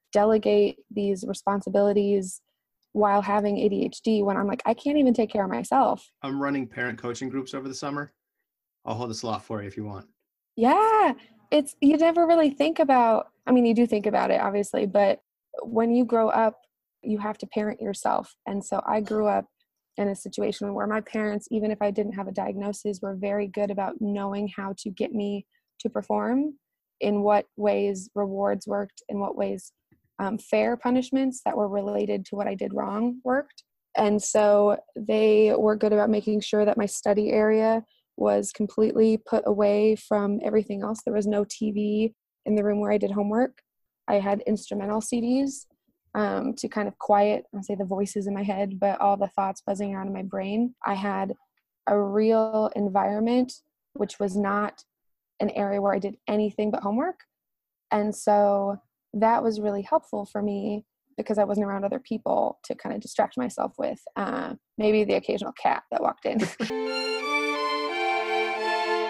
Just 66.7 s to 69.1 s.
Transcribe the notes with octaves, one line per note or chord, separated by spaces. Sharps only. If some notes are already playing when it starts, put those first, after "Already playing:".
Already playing: C4 A4
F6
D4 A4 D6
C6
A3 F4 A4 G5
G5
A3 F4 A4 A5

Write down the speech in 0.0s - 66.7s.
delegate these responsibilities while having ADHD when I'm like, I can't even take care of myself. I'm running parent coaching groups over the summer. I'll hold a slot for you if you want. Yeah. It's, you never really think about, I mean, you do think about it, obviously, but when you grow up, you have to parent yourself. And so I grew up in a situation where my parents, even if I didn't have a diagnosis, were very good about knowing how to get me to perform, in what ways rewards worked, in what ways um, fair punishments that were related to what I did wrong worked. And so they were good about making sure that my study area was completely put away from everything else. There was no TV in the room where I did homework. I had instrumental CDs um, to kind of quiet, I'll say the voices in my head, but all the thoughts buzzing around in my brain. I had a real environment, which was not an area where I did anything but homework. And so that was really helpful for me because I wasn't around other people to kind of distract myself with uh, maybe the occasional cat that walked in.